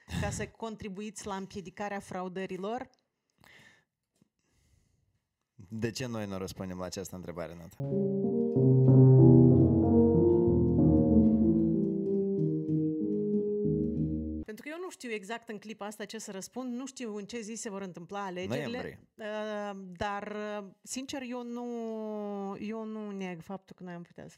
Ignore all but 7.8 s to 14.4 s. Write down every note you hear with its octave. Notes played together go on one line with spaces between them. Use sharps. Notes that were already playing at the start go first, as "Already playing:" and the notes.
Already playing: C#3
G3
A#3
C3
C3
E2
F#1
A#3
F3
E1
D#2
A3
E3
G3
G3
D#3
D#3
G#3
G#3
D#2
D#2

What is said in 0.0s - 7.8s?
ca să contribuiți la împiedicarea fraudărilor? De ce noi nu răspundem la această întrebare, Nata?